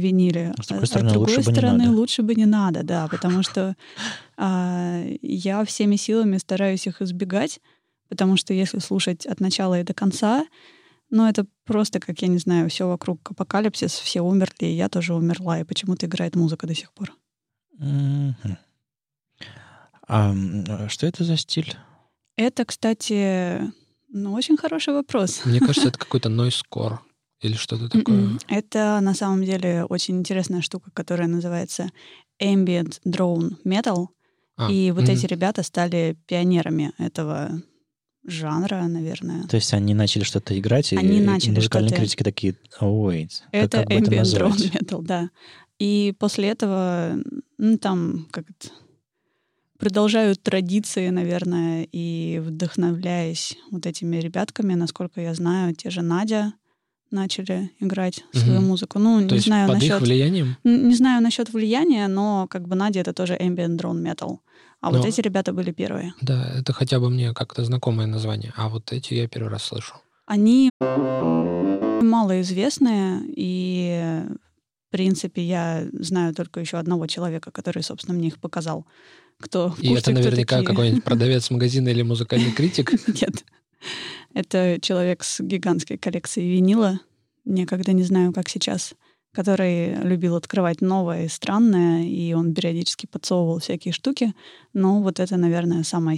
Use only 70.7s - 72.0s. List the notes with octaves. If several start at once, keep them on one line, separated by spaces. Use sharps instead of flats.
C3
D3
C3
E2
F2
G2
A2